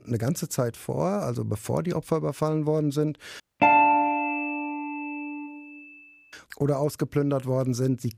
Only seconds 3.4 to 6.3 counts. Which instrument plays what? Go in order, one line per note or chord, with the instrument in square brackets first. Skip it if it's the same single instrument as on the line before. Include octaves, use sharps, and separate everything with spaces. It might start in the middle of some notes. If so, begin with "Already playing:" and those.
[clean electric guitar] D4 [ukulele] F5 A5 [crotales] E7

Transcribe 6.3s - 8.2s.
oder ausgeplündert worden sind. Sie